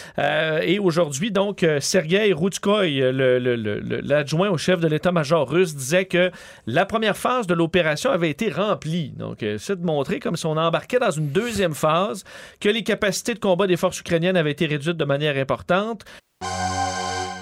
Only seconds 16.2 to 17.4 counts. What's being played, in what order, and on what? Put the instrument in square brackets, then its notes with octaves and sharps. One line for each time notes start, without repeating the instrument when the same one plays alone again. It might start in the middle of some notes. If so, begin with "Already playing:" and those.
[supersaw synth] F#2 F#5 G5 C6 G6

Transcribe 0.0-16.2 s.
Euh, et aujourd'hui, donc, euh, Sergei Routskoy, l'adjoint au chef de l'état-major russe, disait que la première phase de l'opération avait été remplie. Donc, euh, c'est de montrer comme si on embarquait dans une deuxième phase, que les capacités de combat des forces ukrainiennes avaient été réduites de manière importante,